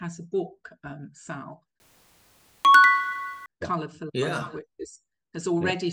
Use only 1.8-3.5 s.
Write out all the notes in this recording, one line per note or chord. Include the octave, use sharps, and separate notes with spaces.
C#6
F#6
B6